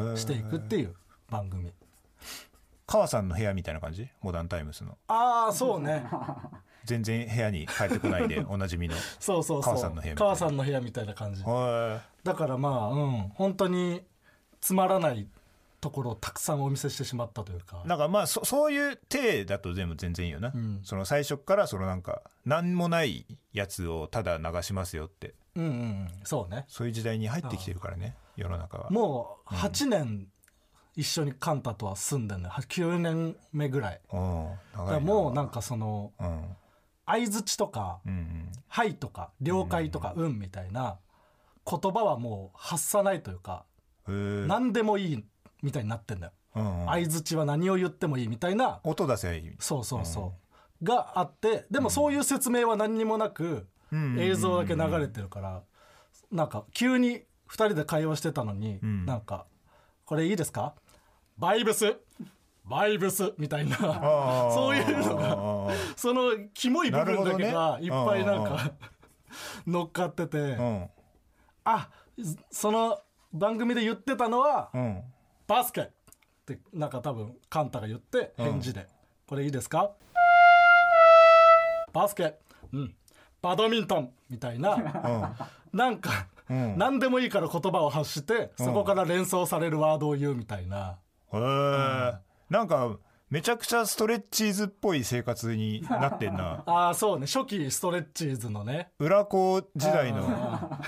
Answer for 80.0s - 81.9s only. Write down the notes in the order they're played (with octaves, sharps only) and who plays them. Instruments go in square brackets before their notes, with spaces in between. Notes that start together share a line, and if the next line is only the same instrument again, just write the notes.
[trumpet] F5
E5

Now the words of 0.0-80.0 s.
していくっていう番組川さんの部屋みたいな感じ？モダンタイムスの。ああそうね全然部屋に帰ってこないで おなじみの。そうそうそう川さんの部屋川さんの部屋みたいな感じはだからまあうん本当につまらないところをたくさんお見せしてしまったというかい。なんかまあそ、そういう体だと全部全然いいよな。その最初からそのなんか、なんもないやつをただ流しますよって。うんうんうんそうねそういう時代に入ってきてるからね、世の中は。もう8年 一緒にカンタとは住んでんのよ。9年目ぐらい。ら。もうなんかそのうん。相づちとかうんうん。「はい」とか「了解」とか「うん」みたいな言葉はもう発さないというか何でもいいみたいになってんだよ。うんうん。相づちは何を言ってもいいみたいな音出せばいい。そうそうそう。があってでもそういう説明は何にもなくん映像だけ流れてるから なんか急に2人で会話してたのにん。なんか「これいいですか？バイブス。バイブス」みたいな。そういうのがそのキモい部分だけがいっぱいなんか乗っかってて。うん。あその番組で言ってたのはうん。バスケ。ってなんか多分カンタが言って返事で、これいいですか？